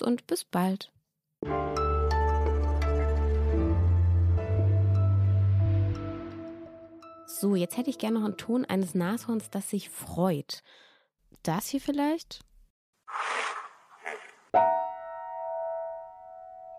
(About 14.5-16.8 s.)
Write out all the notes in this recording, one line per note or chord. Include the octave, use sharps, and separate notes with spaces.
E5 F#5 A#5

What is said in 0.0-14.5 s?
und bis bald. So, jetzt hätte ich gerne noch einen Ton eines Nashorns, das sich freut. Das hier vielleicht?